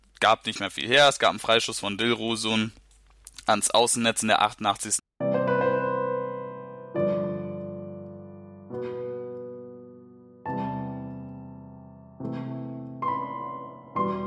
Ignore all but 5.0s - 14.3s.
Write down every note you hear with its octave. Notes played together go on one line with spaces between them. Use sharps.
C3 E3 G3 D5
C5
B4
C5
G2 D3 F3 D5
B2 B3
E2 C3 G3 A5
C3 E3 A3
C6
B5
E2 B2 G3 C6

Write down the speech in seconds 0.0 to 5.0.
gab nicht mehr viel her. Es gab einen Freischuss von Dilrosun ans Außennetz in der 88.